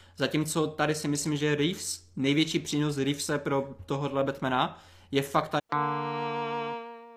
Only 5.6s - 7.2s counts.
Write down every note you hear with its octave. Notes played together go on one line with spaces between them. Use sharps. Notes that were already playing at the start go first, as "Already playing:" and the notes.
D3 A#3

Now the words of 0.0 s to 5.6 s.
Zatímco tady si myslím, že Reeves, největší přínos Reevese pro tohohle Batmana je fakt ta